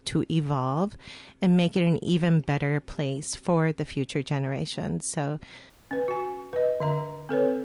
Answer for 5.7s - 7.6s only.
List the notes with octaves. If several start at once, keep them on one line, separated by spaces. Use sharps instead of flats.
C#4 B4
F#4 G#5
B4 D#5
D3 E5 A#5
C4 A4 B4 C#5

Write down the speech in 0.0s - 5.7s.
to evolve and make it an even better place for the future generations. So